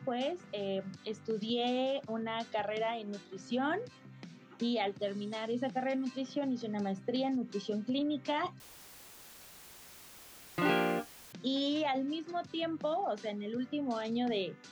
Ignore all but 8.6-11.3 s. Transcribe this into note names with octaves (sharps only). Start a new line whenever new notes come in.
F3 A#3 D4 G4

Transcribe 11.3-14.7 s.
y al mismo tiempo, o sea, en el último año de